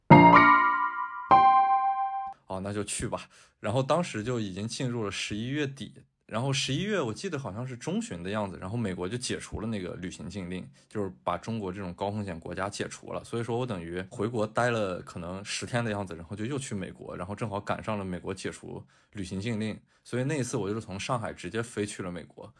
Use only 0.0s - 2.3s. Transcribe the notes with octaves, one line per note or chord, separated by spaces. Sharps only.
A#1 F3 A#5 C7
B5 C6 D6 F6 A#6 C#7
G5 C6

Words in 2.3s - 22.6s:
哦，那就去吧。然后当时就已经进入了十一月底，然后十一月我记得好像是中旬的样子，然后美国就解除了那个旅行禁令，就是把中国这种高风险国家解除了。所以说我等于回国待了可能十天的样子，然后就又去美国，然后正好赶上了美国解除旅行禁令，所以那一次我就是从上海直接飞去了美国。